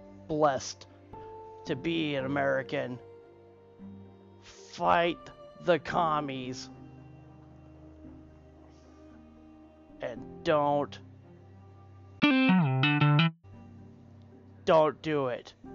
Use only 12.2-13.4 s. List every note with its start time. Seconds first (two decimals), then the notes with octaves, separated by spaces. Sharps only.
12.23 D4
12.31 C4
12.49 F#3
12.65 C3
12.83 D3
13.01 D3
13.19 E3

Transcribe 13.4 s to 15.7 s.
Don't do it.